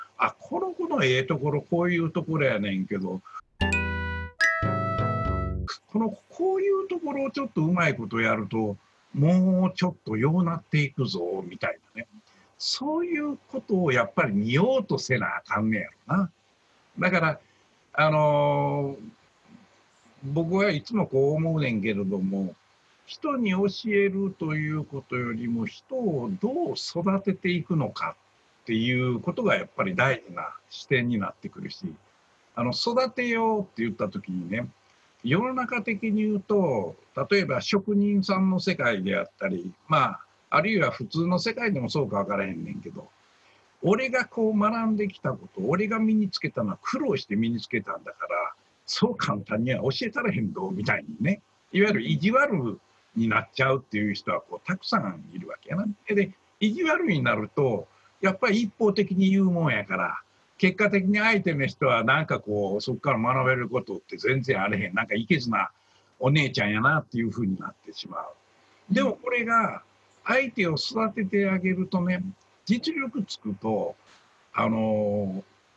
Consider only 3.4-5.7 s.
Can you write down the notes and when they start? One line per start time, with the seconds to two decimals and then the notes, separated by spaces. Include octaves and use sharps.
3.61 E2 G3 A5 F7
3.73 B4 D#7
4.41 E5 G#6 A#6 B6
4.62 G#2 C3 F#3
4.98 G#2 B2 D#3
5.25 C#2 F#2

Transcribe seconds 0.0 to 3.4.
あこの子のええところこういうところやねんけど